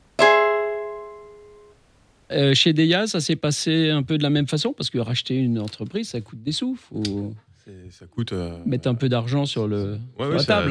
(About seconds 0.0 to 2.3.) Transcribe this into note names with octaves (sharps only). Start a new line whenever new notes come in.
G#4 C5 E5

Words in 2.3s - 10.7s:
Euh, chez Deya, ça s'est passé un peu de la même façon? Parce que racheter une entreprise, ça coûte des sous. Faut ça coûte. Euh, mettre un peu d'argent sur, le, ouais, la table.